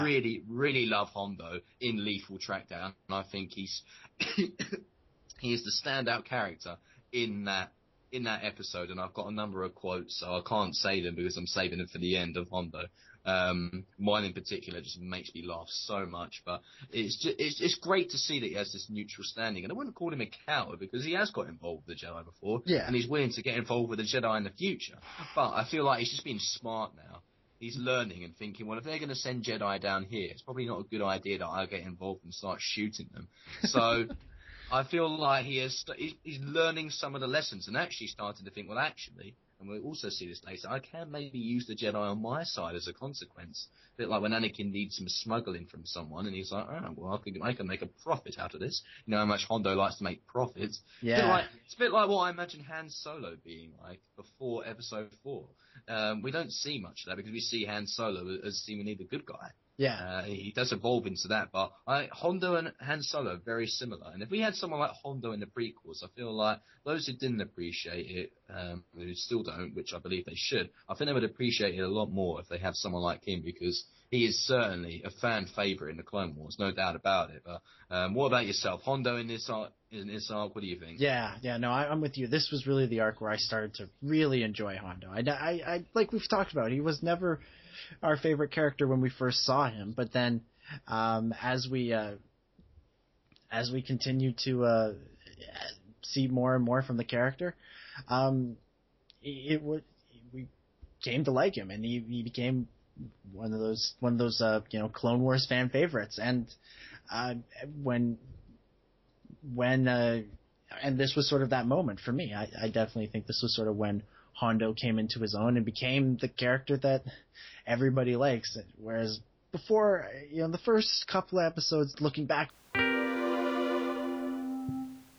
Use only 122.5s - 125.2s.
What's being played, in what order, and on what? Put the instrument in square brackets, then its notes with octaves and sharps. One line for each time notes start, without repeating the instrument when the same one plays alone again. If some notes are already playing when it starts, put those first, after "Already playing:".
[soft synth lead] C4 [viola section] F4 B4 D5 [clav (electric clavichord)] G4 A#4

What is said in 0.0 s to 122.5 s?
really, really love Hondo in Lethal Trackdown, and I think he's he is the standout character in that in that episode, and I've got a number of quotes, so I can't say them because I'm saving them for the end of Hondo. Um, one in particular just makes me laugh so much, but it's just, it's, it's great to see that he has this neutral standing, and I wouldn't call him a coward because he has got involved with the Jedi before, Yeah. and he's willing to get involved with the Jedi in the future. But I feel like he's just being smart now. He's learning and thinking, well, if they're going to send Jedi down here, it's probably not a good idea that I get involved and start shooting them. So I feel like he has, st- he's- learning some of the lessons and actually starting to think, well, actually, and we'll also see this later, I can maybe use the Jedi on my side as a consequence. A bit like when Anakin needs some smuggling from someone and he's like, oh, well, I can, I can make a profit out of this. You know how much Hondo likes to make profits. It's a bit Yeah. like, it's a bit like what I imagine Han Solo being like before Episode Four. Um, we don't see much of that because we see Han Solo as seemingly the good guy. Yeah. Uh, he does evolve into that, but I, Hondo and Han Solo are very similar. And if we had someone like Hondo in the prequels, I feel like those who didn't appreciate it, um, who still don't, which I believe they should, I think they would appreciate it a lot more if they have someone like him because he is certainly a fan favorite in the Clone Wars, no doubt about it. But um, what about yourself, Hondo in this arc? In this arc, what do you think? Yeah, yeah, no, I, I'm with you. This was really the arc where I started to really enjoy Hondo. I, I, I, like we've talked about, he was never our favorite character when we first saw him, but then, um, as we, uh, as we continue to, uh, see more and more from the character, um, it, it would, we came to like him and he, he became one of those, one of those, uh, you know, Clone Wars fan favorites. And, uh, when, when uh, and this was sort of that moment for me. I, I definitely think this was sort of when Hondo came into his own and became the character that everybody likes. Whereas before, you know, the first couple of episodes, looking back